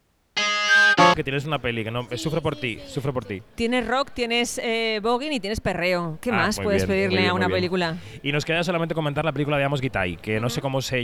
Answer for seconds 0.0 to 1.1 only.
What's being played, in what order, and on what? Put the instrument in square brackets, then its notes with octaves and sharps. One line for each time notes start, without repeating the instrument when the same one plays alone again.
[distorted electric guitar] G#4 D#5
[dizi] G6
[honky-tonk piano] F3 [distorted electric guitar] G#3 A3 [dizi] C#5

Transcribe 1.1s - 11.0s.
que tienes una peli que no sufre por ti, sufre por ti. Tienes rock, tienes eh, voguing y tienes perreo. ¿Qué Ah, más puedes bien, pedirle bien, a una película? Y nos queda solamente comentar la película de Amos Gitai, que no sé cómo se